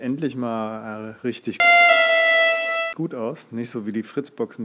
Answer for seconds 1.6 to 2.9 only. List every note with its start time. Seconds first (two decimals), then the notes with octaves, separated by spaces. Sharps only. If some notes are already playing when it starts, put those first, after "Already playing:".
Already playing: F5
1.89 E5